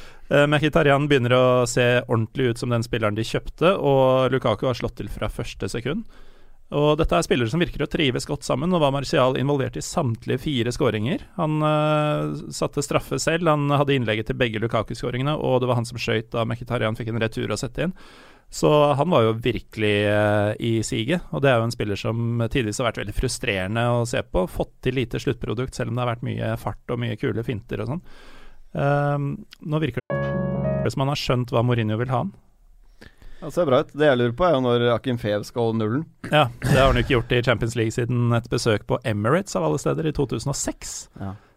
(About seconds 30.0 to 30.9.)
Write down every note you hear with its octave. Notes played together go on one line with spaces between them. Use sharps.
C#2 C#5
F#3
C#2
D#5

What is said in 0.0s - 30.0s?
Eh, begynner å se ordentlig ut som den spilleren de kjøpte, og Lukaku har slått til fra første sekund. Og dette er spillere som virker å trives godt sammen. Nå var Martial involvert i samtlige fire skåringer. Han uh, satte straffe selv, han hadde innlegget til begge Lukaku-skåringene, og det var han som skøyt da Mkhitarian fikk en retur å sette inn. Så han var jo virkelig uh, i siget, og det er jo en spiller som tidvis har vært veldig frustrerende å se på. Fått til lite sluttprodukt, selv om det har vært mye fart og mye kule finter og sånn. Uh, nå virker